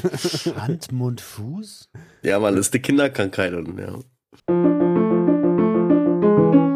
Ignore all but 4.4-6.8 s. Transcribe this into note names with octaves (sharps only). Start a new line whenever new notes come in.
F3
D4
F3
A3
F3
D4
F3
A3
F3
D4
F3
G#3
E3
C#4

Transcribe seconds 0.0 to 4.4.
Hand, Mund, Fuß? ja man, das ist eine Kinderkrankheit und ja.